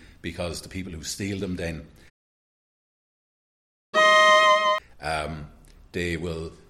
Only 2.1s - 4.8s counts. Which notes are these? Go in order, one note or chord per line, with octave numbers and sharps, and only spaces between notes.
D#5 C6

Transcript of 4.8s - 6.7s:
um, they will